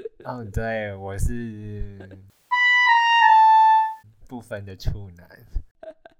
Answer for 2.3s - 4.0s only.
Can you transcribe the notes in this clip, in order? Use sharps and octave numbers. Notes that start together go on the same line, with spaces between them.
B5
A#5
A5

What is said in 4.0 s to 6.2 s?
不分的处男。